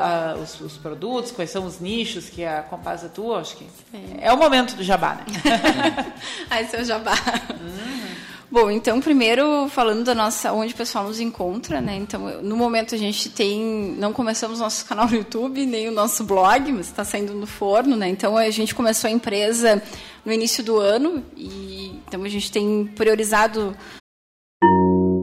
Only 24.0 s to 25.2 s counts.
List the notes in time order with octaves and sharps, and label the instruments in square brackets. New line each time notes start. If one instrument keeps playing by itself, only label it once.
[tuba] F#2 [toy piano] E4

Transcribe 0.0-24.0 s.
a- os, os produtos, quais são os nichos que a Compass atua, acho que é, o momento do jabá, né? Aí seu jabá. Bom, então primeiro falando da nossa onde o pessoal nos encontra, né? Então no momento a gente tem não começamos nosso canal no YouTube nem o nosso blog, mas está saindo no forno, né? Então a gente começou a empresa no início do ano e então a gente tem priorizado